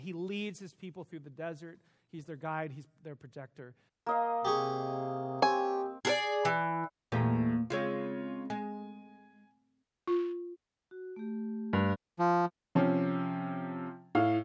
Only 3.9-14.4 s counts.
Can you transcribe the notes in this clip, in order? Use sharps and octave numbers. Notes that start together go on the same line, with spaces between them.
A#3 D#5 F5
C3 G4 G#4 C#6
C4 G4 C#5 G#5
G#4 A4 D5
E3
E2 A#2 A3 A#3 G4 A#5
C#3 G#3 C4 F4 C#5
G#3 G#5
F4
F#4
A3 G4
G2
F3
C3 F3 C4 C#4
A2 F5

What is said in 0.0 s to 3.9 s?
He leads his people through the desert. He's their guide, he's their protector.